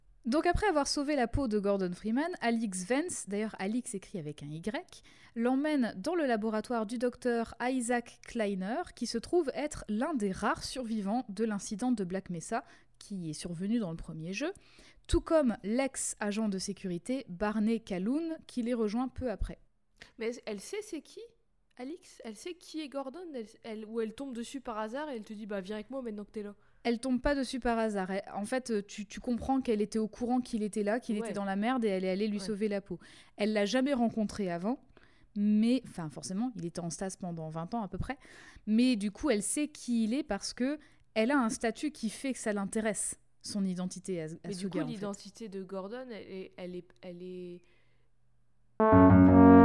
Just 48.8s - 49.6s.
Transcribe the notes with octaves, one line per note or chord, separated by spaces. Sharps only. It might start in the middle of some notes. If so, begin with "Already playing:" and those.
Already playing: A3
F#2
F#2
F#2 A#3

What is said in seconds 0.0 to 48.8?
Donc après avoir sauvé la peau de Gordon Freeman, Alix Vance, d'ailleurs Alix écrit avec un Y, l'emmène dans le laboratoire du docteur Isaac Kleiner, qui se trouve être l'un des rares survivants de l'incident de Black Mesa, qui est survenu dans le premier jeu, tout comme l'ex-agent de sécurité Barney Calhoun, qui les rejoint peu après. Mais elle sait c'est qui Alix? Elle sait qui est Gordon? Elle, elle- Ou elle tombe dessus par hasard et elle te dit bah viens avec moi maintenant que t'es là. Elle tombe pas dessus par hasard. Elle- En fait, euh, tu, tu comprends qu'elle était au courant qu'il était là, qu'il Ouais. était dans la merde et elle est allée lui Ouais. sauver la peau. Elle l'a jamais rencontré avant, mais enfin forcément, il était en stage pendant 20 ans à peu près. Mais du coup, elle sait qui il est parce que elle a un statut qui fait que ça l'intéresse son identité à, à Mais du coup, l'identité de Gordon, elle est, elle est, elle est-